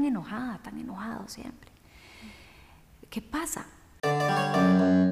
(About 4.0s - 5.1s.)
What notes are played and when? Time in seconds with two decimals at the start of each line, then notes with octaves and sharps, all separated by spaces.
4.04 D3 D5
4.20 D5
4.29 G3
4.37 C#5
4.54 F#2 D5
4.79 F#2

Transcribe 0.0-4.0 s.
enojada, tan enojado siempre? ¿Qué pasa?